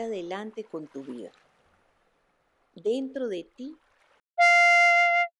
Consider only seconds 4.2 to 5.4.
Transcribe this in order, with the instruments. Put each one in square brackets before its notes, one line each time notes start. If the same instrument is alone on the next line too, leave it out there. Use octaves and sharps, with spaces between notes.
[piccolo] F5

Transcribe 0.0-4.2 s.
adelante con tu vida. Dentro de ti